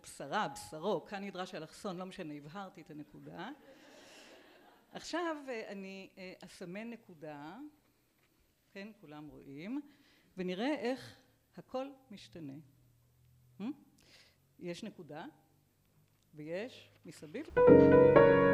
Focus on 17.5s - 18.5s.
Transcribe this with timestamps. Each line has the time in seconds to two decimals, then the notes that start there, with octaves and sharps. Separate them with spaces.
17.57 B4
17.67 F#2 C#3 G#3 D#4 A#4
17.92 B4
18.16 A#4 C#5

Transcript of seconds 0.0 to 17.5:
בשרה, בשרו, כאן נדרש אלכסון, לא משנה, הבהרתי את הנקודה. עכשיו אני אסמן נקודה, כן, כולם רואים, ונראה איך הכל משתנה. יש נקודה, ויש מסביב